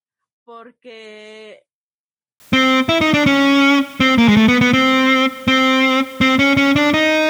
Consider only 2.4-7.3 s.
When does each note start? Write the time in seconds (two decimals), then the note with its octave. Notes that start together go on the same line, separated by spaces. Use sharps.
2.53 C4
2.89 E4
3.01 D#4
3.14 D4
3.26 C#4
4.00 C4
4.18 A#3
4.28 G#3
4.37 A3
4.48 B3
4.61 B3
4.73 C4
5.48 C4
6.21 C4
6.39 C#4
6.57 C#4
6.76 D4
6.94 D#4